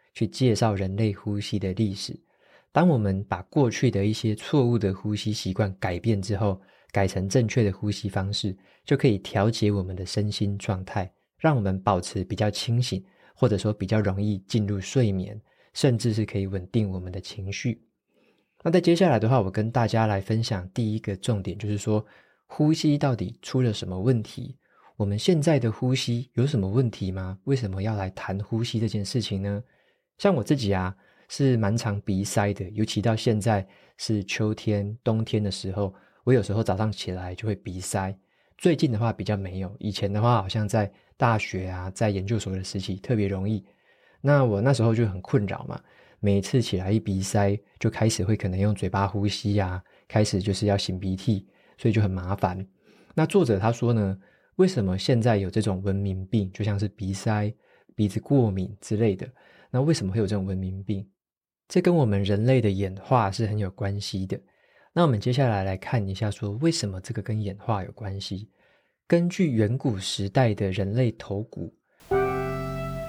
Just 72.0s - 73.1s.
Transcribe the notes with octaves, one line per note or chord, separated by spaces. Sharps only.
F#1 C4 G4 E5 F#5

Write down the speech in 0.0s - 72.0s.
去介绍人类呼吸的历史。当我们把过去的一些错误的呼吸习惯改变之后，改成正确的呼吸方式，就可以调节我们的身心状态，让我们保持比较清醒，或者说比较容易进入睡眠，甚至是可以稳定我们的情绪。那在接下来的话，我跟大家来分享第一个重点，就是说呼吸到底出了什么问题？我们现在的呼吸有什么问题吗？为什么要来谈呼吸这件事情呢？像我自己啊，是蛮常鼻塞的，尤其到现在是秋天、冬天的时候。我有时候早上起来就会鼻塞，最近的话比较没有，以前的话好像在大学啊，在研究所的时期特别容易。那我那时候就很困扰嘛，每次起来一鼻塞，就开始会可能用嘴巴呼吸啊，开始就是要擤鼻涕，所以就很麻烦。那作者他说呢，为什么现在有这种文明病，就像是鼻塞、鼻子过敏之类的？那为什么会有这种文明病？这跟我们人类的演化是很有关系的。那我们接下来来看一下，说为什么这个跟演化有关系？根据远古时代的人类头骨，